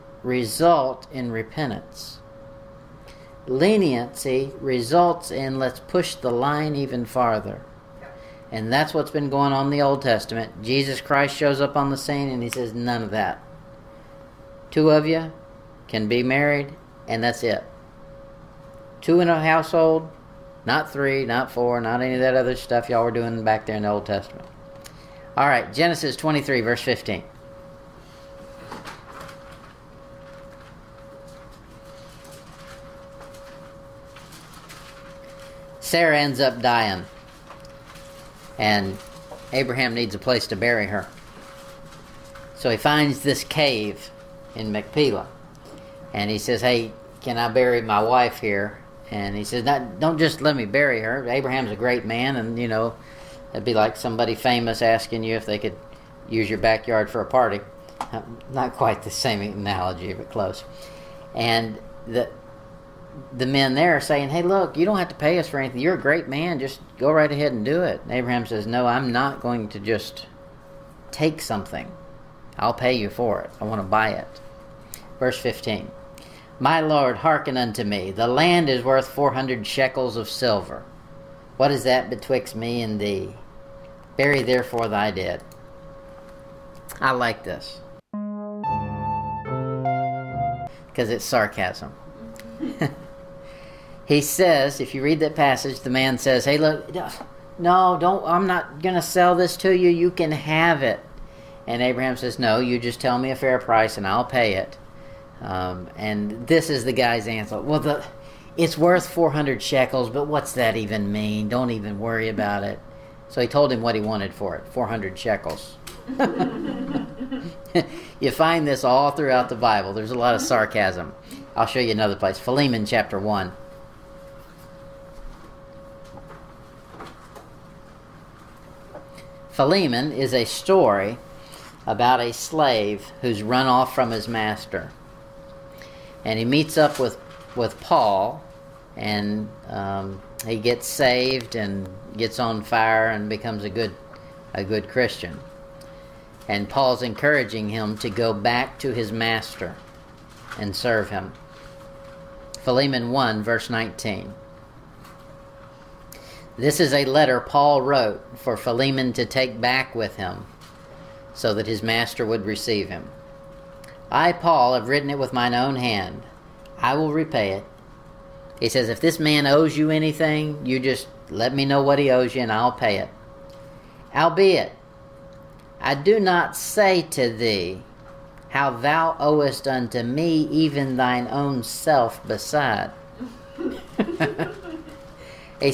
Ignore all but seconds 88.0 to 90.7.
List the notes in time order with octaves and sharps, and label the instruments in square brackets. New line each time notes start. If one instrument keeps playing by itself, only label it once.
[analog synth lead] G#3
[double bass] D2 G#2 [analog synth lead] A5
[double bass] C3 [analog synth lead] A4
[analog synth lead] F5
[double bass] D2 B2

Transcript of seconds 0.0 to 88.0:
result in repentance leniency results in let's push the line even farther. And that's what's been going on in the Old Testament. Jesus Christ shows up on the scene and he says, None of that. Two of you can be married, and that's it. Two in a household, not three, not four, not any of that other stuff y'all were doing back there in the Old Testament. All right, Genesis 23, verse 15. Sarah ends up dying. And Abraham needs a place to bury her. So he finds this cave in Machpelah. And he says, Hey, can I bury my wife here? And he says, Don't just let me bury her. Abraham's a great man, and, you know, it'd be like somebody famous asking you if they could use your backyard for a party. Uh, not quite the same analogy, but close. And the the men there saying, "Hey, look, you don't have to pay us for anything. You're a great man. Just go right ahead and do it." And Abraham says, "No, I'm not going to just take something. I'll pay you for it. I want to buy it." Verse 15. My Lord, hearken unto me. The land is worth 400 shekels of silver. What is that betwixt me and thee? Bury therefore thy dead. I like this